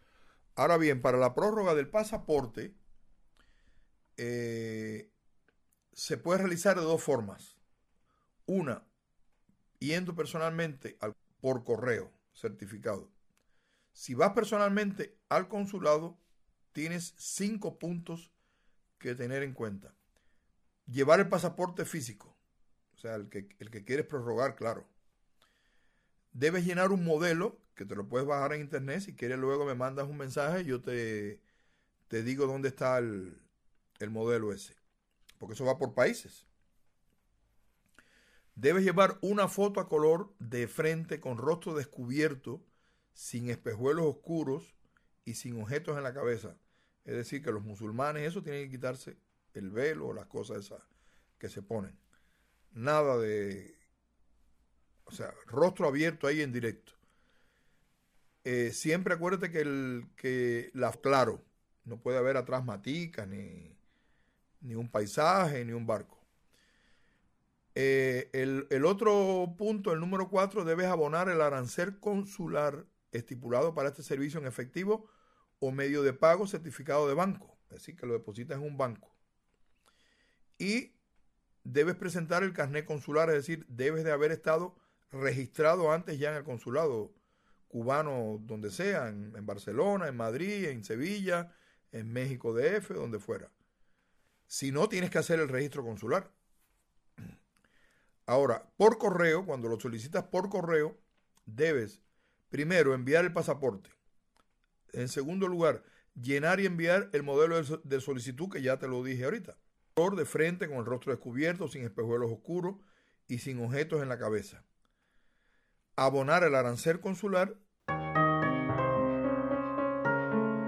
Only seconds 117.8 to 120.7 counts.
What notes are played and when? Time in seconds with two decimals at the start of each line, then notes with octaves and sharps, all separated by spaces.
117.88 D#2 C#5
118.15 D#3 D#5
118.42 C3 C#5
118.69 C2
118.78 C5
118.96 C3
119.24 C#4
119.51 C#4
119.78 C#4
120.05 C#3 A#4
120.31 A3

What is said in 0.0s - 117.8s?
Ahora bien, para la prórroga del pasaporte eh, se puede realizar de dos formas. Una, yendo personalmente al, por correo certificado. Si vas personalmente al consulado, tienes cinco puntos que tener en cuenta. Llevar el pasaporte físico, o sea, el que, el que quieres prorrogar, claro. Debes llenar un modelo que te lo puedes bajar en internet. Si quieres, luego me mandas un mensaje y yo te, te digo dónde está el, el modelo ese. Porque eso va por países. Debes llevar una foto a color de frente con rostro descubierto, sin espejuelos oscuros y sin objetos en la cabeza. Es decir, que los musulmanes eso tienen que quitarse el velo o las cosas esas que se ponen. Nada de... O sea, rostro abierto ahí en directo. Eh, siempre acuérdate que, el, que la, claro, no puede haber atrás maticas, ni, ni un paisaje, ni un barco. Eh, el, otro punto, el número 4, debes abonar el arancel consular estipulado para este servicio en efectivo o medio de pago certificado de banco. Es decir, que lo depositas en un banco. Y debes presentar el carnet consular, es decir, debes de haber estado registrado antes ya en el consulado cubano, donde sea, en, en Barcelona, en Madrid, en Sevilla, en México DF, donde fuera. Si no, tienes que hacer el registro consular. Ahora, por correo, cuando lo solicitas por correo, debes primero enviar el pasaporte. En segundo lugar, llenar y enviar el modelo de solicitud que ya te lo dije ahorita. De frente con el rostro descubierto, sin espejuelos oscuros y sin objetos en la cabeza. Abonar el arancel consular